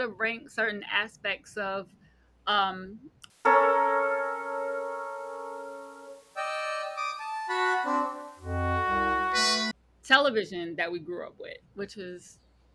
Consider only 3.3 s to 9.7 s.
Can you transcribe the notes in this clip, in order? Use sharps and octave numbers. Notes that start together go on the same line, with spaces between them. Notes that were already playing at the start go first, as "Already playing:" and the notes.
C#4 A4 A#4
D5 D#5 G5 E6
D6 D#6
A5
F#4 F#5 A5 B5
C4 D4
F2 F#4
C2
A3 B4